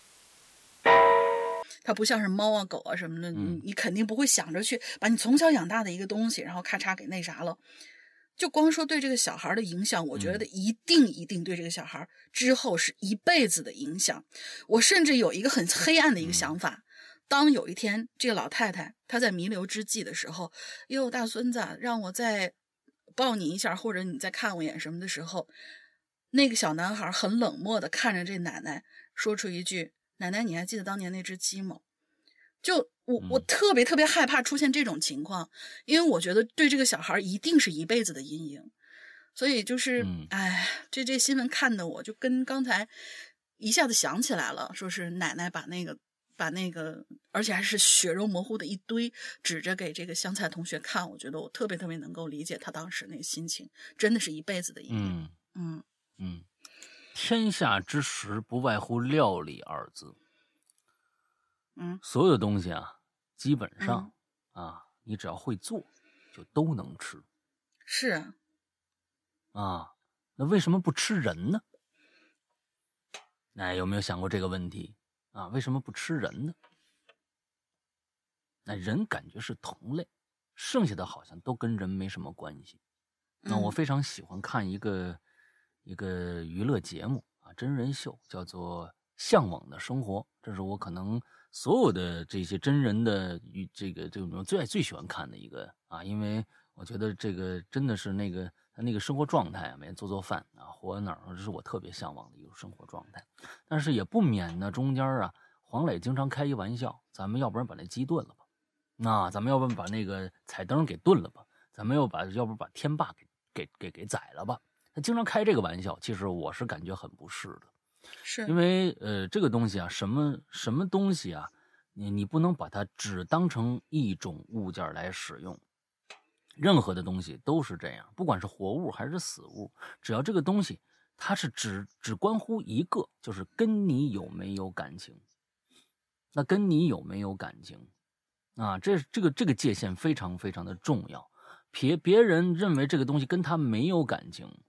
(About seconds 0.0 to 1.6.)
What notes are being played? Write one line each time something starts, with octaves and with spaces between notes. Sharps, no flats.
A#4 C#5 E5 G5 A#5 B5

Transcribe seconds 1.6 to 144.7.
它不像是猫啊狗啊什么的，你你肯定不会想着去把你从小养大的一个东西，然后咔嚓给那啥了。就光说对这个小孩的影响，我觉得一定一定对这个小孩之后是一辈子的影响。我甚至有一个很黑暗的一个想法。当有一天这个老太太她在弥留之际的时候，哟，大孙子，让我再抱你一下，或者你再看我一眼什么的时候，那个小男孩很冷漠的看着这奶奶，说出一句：“奶奶，你还记得当年那只鸡吗？”就我我特别特别害怕出现这种情况，因为我觉得对这个小孩一定是一辈子的阴影。所以就是，嗯哎，这这新闻看的我就跟刚才一下子想起来了，说是奶奶把那个。把那个，而且还是血肉模糊的一堆，指着给这个香菜同学看，我觉得我特别特别能够理解他当时那个心情，真的是一辈子的阴影。嗯嗯嗯，天下之食不外乎料理二字。嗯所有的东西啊，基本上、啊，你只要会做，就都能吃是啊，啊。那为什么不吃人呢？哎，有没有想过这个问题啊？为什么不吃人呢？那人感觉是同类，剩下的好像都跟人没什么关系。那我嗯非常喜欢看一个、一个娱乐节目啊，真人秀，叫做《向往的生活》，这是我可能所有的这些真人的与这个这种最爱最喜欢看的一个啊，因为我觉得这个真的是那个他那个生活状态啊，每天做做饭啊，活在那儿，这是我特别向往的一种生活状态。但是也不免呢，中间啊，黄磊经常开一玩笑，咱们要不然把那鸡炖了吧？那咱们要不然把那个彩灯给炖了吧？咱们要把要不然把天霸给给给给宰了吧？他经常开这个玩笑，其实我是感觉很不适的，是因为呃，这个东西啊，什么什么东西啊，你你不能把它只当成一种物件来使用。任何的东西都是这样，不管是活物还是死物，只要这个东西它是只只关乎一个，就是跟你有没有感情。那跟你有没有感情啊？这这个这个界限非常非常的重要。别别人认为这个东西跟他没有感情，